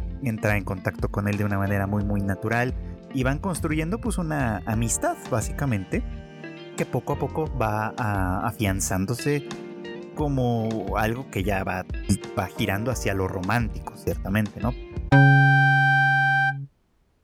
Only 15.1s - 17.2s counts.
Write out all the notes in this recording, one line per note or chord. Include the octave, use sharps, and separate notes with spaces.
C#3 G5